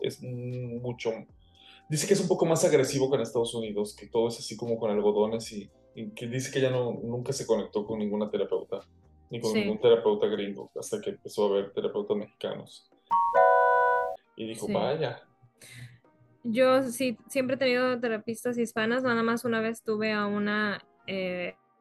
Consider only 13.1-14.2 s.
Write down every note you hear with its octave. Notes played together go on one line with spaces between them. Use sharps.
A#5 C#6
B4 C#5 E5 F#5